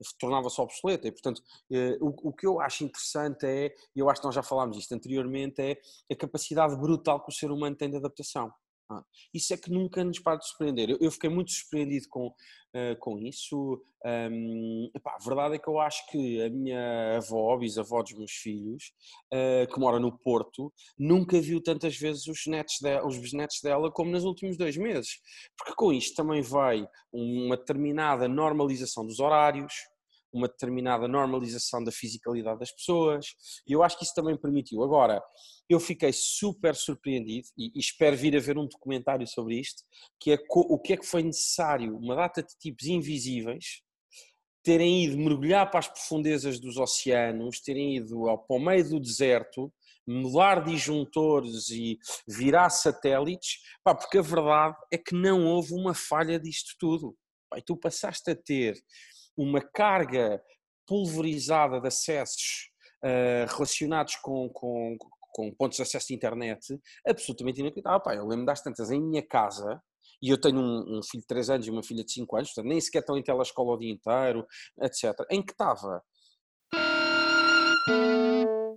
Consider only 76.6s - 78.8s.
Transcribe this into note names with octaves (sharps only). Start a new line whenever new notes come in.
E4 D#5 F6
A3 B3